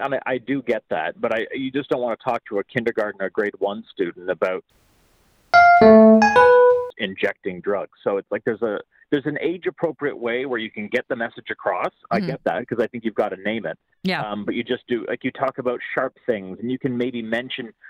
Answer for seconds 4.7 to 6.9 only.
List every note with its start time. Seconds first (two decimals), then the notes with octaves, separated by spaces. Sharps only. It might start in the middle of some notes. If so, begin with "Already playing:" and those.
5.54 F5
5.82 A3
6.22 G#5
6.36 B4